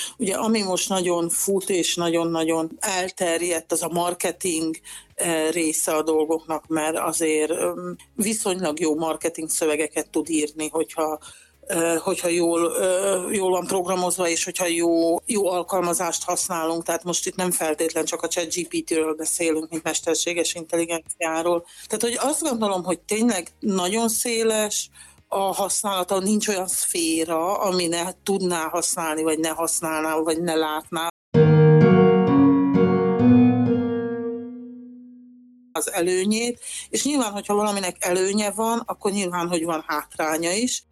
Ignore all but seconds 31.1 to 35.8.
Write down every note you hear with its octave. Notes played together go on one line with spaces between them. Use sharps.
D#3 A#3
F#3 A#3
C#3
F#3 A#3
A#2 B3
A#3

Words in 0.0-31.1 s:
Ugye ami most nagyon fut és nagyon-nagyon elterjedt, az a marketing része a dolgoknak, mert azért viszonylag jó marketing szövegeket tud írni, hogyha hogyha jól, jól van programozva, és hogyha jó, jó alkalmazást használunk, tehát most itt nem feltétlen csak a chat GPT-ről beszélünk, mint mesterséges intelligenciáról. Tehát, hogy azt gondolom, hogy tényleg nagyon széles, a használata, nincs olyan szféra, ami ne tudná használni, vagy ne használná, vagy ne látná